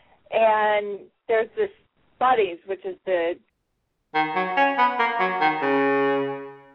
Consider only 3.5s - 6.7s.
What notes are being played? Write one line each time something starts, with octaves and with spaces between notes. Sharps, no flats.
D#3
F#3
C#4
B3
A#3
F#3
D#3
C#3